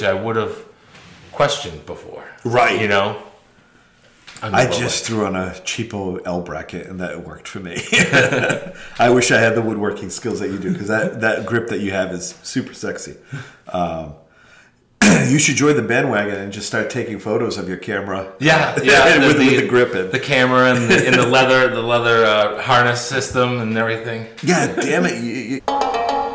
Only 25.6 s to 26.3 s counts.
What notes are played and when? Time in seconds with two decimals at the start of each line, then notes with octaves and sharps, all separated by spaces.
25.68 C#4
25.81 C4
25.94 A#3
26.09 C#4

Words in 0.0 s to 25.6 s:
I would have questioned before. Right. You know. I just threw on a cheapo L bracket and that worked for me. I wish I had the woodworking skills that you do because that, that grip that you have is super sexy. Um, you should join the bandwagon and just start taking photos of your camera. Yeah, yeah, with, with the grip in. the camera and the, and the leather, the leather uh, harness system and everything. yeah, damn it! You, you,